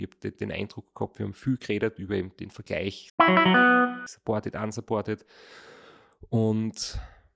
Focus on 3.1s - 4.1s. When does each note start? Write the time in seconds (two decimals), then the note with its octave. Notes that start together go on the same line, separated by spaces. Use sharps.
3.20 E4
3.28 F#3
3.37 E4
3.46 F#3
3.54 B3